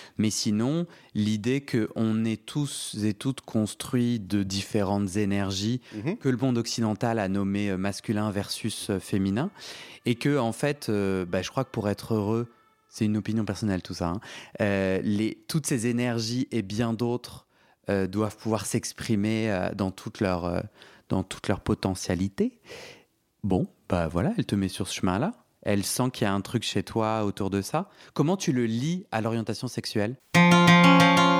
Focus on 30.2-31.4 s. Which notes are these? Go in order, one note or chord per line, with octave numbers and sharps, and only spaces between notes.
F3
F4
F3
C#4
F3
F4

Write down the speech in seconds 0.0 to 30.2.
Mais sinon, l'idée qu'on est tous et toutes construits de différentes énergies Mhm. que le monde occidental a nommé masculin versus féminin et que en fait, bah, je crois que pour être heureux, c'est une opinion personnelle tout ça. hein, euh, les, toutes ces énergies et bien d'autres euh, doivent pouvoir s'exprimer euh, dans toute leur dans toute leur potentialité. Bon, bah voilà, elle te met sur ce chemin-là. Elle sent qu'il y a un truc chez toi autour de ça. Comment tu le lis à l'orientation sexuelle?